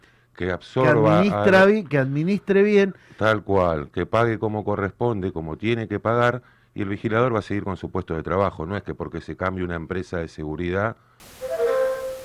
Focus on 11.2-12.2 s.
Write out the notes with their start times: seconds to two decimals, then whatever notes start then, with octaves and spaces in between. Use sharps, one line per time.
11.41 C5
11.49 E5
11.58 A#4
11.66 C5